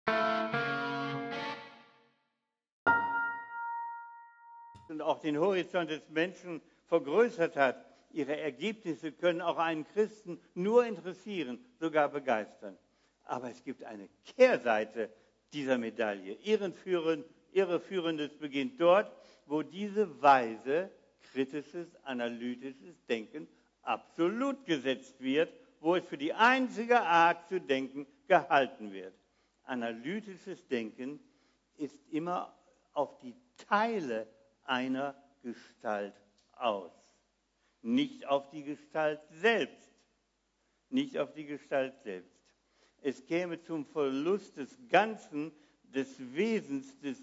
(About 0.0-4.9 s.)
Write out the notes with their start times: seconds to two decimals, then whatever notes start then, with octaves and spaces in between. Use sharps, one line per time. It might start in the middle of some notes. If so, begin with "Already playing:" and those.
0.08 A3 E4 F5
0.54 C#3 A#3
1.32 C#4 D4
2.87 A#5 F6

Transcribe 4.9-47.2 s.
und auch den Horizont des Menschen vergrößert hat. Ihre Ergebnisse können auch einen Christen nur interessieren, sogar begeistern. Aber es gibt eine Kehrseite dieser Medaille. Irreführendes beginnt dort, wo diese Weise kritisches, analytisches Denken absolut gesetzt wird, wo es für die einzige Art zu denken gehalten wird. Analytisches Denken ist immer auf die Teile einer Gestalt aus, nicht auf die Gestalt selbst, nicht auf die Gestalt selbst. Es käme zum Verlust des Ganzen, des Wesens, des